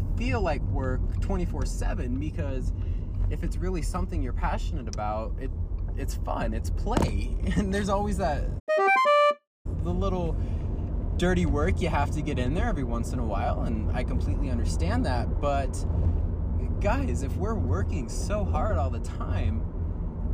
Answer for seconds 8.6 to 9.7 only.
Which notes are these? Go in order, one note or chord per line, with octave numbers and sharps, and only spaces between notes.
D#5
G4
G5
C6
D5